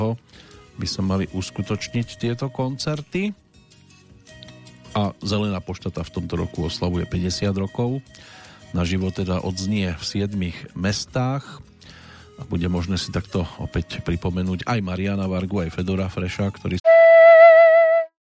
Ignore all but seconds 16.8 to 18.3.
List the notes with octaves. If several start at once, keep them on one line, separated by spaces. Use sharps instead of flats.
E5